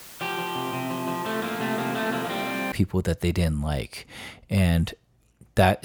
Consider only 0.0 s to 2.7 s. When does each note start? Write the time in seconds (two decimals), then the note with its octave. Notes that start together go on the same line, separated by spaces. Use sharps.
0.21 F3 G4
0.39 F3
0.55 C3
0.73 C3
0.90 F3
1.08 F3
1.25 F3 A3
1.42 F3 A#3
1.60 C3 A3
1.78 C3 A#3
1.95 F3 A3
2.12 F3 A#3
2.25 A#3
2.29 G3 C4
2.47 G3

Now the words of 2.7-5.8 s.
people that they didn't like. And that